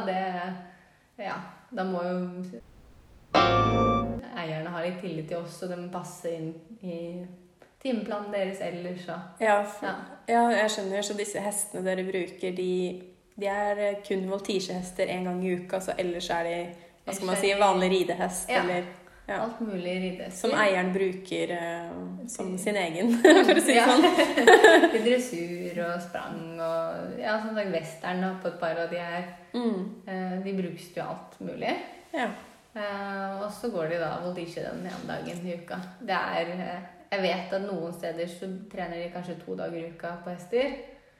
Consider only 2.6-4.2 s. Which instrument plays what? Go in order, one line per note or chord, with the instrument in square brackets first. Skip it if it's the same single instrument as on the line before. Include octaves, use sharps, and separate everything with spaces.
[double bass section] A1 A2 A#3 [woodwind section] F2 D6 [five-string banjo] F#3 C4 F4